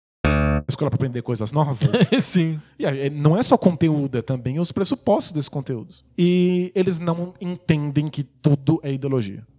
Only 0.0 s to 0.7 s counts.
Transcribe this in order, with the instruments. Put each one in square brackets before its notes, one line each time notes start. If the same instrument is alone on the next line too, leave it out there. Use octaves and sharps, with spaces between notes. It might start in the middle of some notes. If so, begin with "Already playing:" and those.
[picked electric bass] D2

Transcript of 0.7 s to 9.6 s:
a escola para aprender coisas novas. Sim. E não é só conteúdo, é também os pressupostos desses conteúdos. E eles não entendem que tudo é ideologia.